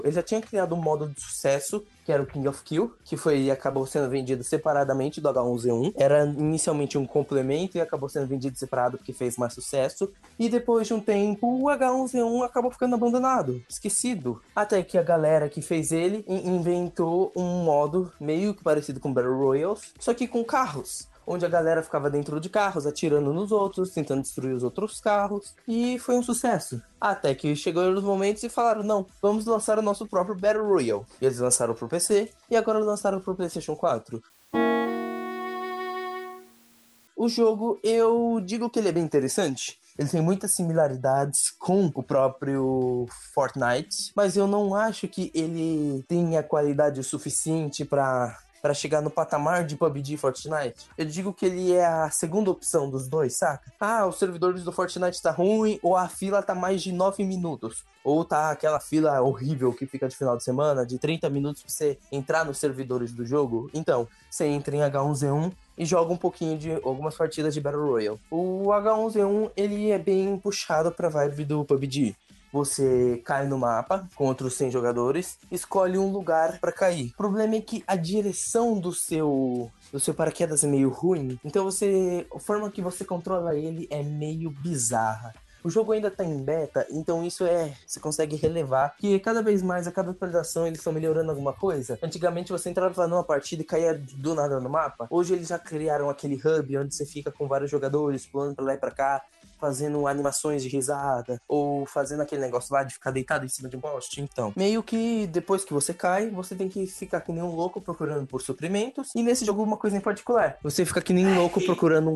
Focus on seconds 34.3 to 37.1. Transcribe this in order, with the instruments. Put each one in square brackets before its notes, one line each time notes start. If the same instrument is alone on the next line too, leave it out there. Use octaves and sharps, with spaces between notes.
[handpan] A#3 E4 [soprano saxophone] C#4
[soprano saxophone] F#4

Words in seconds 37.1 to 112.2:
O jogo, eu digo que ele é bem interessante. Ele tem muitas similaridades com o próprio Fortnite, mas eu não acho que ele tenha qualidade suficiente para para chegar no patamar de PUBG e Fortnite. Eu digo que ele é a segunda opção dos dois, saca? Ah, os servidores do Fortnite tá ruim, ou a fila tá mais de 9 minutos. Ou tá aquela fila horrível que fica de final de semana, de 30 minutos pra você entrar nos servidores do jogo. Então, você entra em H1Z1 e joga um pouquinho de algumas partidas de Battle Royale. O H1Z1, ele é bem puxado pra vibe do PUBG você cai no mapa com outros 100 jogadores, escolhe um lugar para cair. O problema é que a direção do seu do seu paraquedas é meio ruim, então você a forma que você controla ele é meio bizarra. O jogo ainda tá em beta, então isso é. Você consegue relevar que cada vez mais, a cada atualização, eles estão melhorando alguma coisa. Antigamente você entrava numa partida e caía do nada no mapa. Hoje eles já criaram aquele hub onde você fica com vários jogadores, pulando pra lá e pra cá, fazendo animações de risada, ou fazendo aquele negócio lá de ficar deitado em cima de um poste. Então, meio que depois que você cai, você tem que ficar que nem um louco procurando por suprimentos. E nesse jogo, uma coisa em particular: você fica que nem um louco procurando um